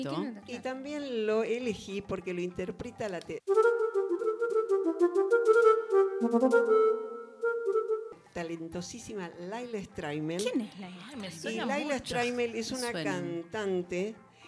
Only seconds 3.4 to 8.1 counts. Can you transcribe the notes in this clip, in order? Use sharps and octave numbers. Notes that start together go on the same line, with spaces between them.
G4
A4
A#4
A4
G4
F4
A#4
A4
A#4
G4
A4
G4
E4
F4
G4
A#4
A4
A#4
A4
G4
A#3
A#3
C4
A#4
A4
A#4
G4
A4
A4